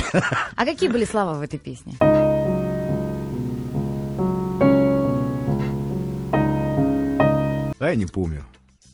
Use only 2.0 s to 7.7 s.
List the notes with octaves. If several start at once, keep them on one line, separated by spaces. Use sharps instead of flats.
C#2 D#4 D#5
F#3
C#2
B2
C#2
F#3
C#2 C#4 C#5
B2
C#2
F#3
C#2 D#4 D#5
C#3
C#2 D#4 D#5